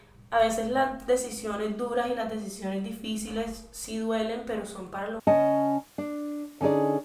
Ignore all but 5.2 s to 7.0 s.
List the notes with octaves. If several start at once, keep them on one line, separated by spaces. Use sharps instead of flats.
C#3 C#4 D#5 A5
D4
D3 C#4 D#4 G#4 D5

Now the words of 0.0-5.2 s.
a veces las decisiones duras y las decisiones difíciles sí duelen pero son para lo